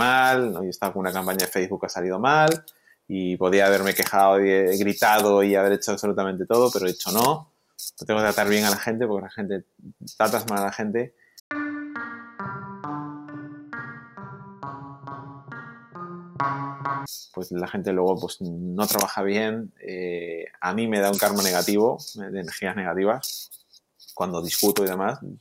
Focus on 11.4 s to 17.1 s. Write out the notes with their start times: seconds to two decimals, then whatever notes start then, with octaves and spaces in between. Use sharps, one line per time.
11.51 D4
11.96 A#3
12.39 G3
12.84 D3
13.28 D4
13.73 A#3
14.17 G3
14.63 C#3
15.07 C#3
15.52 A#3
15.95 F3
16.40 C#3
16.85 C#3